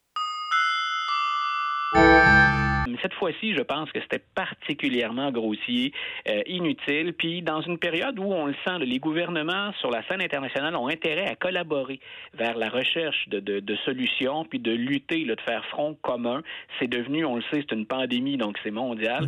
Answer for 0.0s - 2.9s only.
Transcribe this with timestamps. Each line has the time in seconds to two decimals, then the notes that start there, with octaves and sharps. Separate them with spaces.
0.16 D#6
0.51 E6 F#6 C7
1.08 D6
1.95 C2 E3 F3 E4 A4 G5 A6 C#7
2.26 C#2 C#4 A5